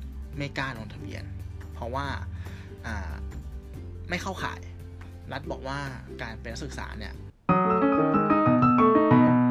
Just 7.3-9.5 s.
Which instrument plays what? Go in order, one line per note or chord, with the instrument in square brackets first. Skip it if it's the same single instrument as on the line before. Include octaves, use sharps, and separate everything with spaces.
[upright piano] F#3 D#6
A3
E6
C#4
D#6
D#3
G#3 E6
D#4 D#6
B2 D#6
B2 E6
A3 C#6
D#4
B2 B5
B2